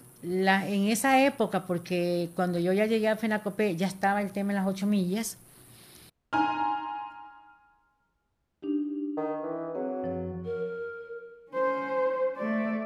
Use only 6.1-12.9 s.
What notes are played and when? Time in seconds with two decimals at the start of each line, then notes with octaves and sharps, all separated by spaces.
6.33 G#5 A#5 C6 F6
8.62 D4 D#4 G4
9.17 D#3
9.43 E3
9.75 F#3 C4 G#4
10.02 F#2 F3 C#5
10.45 A#4
11.51 C#4 C5
12.37 A3 D5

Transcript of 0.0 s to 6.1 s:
en esa época, porque cuando yo ya llegué a FENACOPE ya estaba el tema de las ocho millas,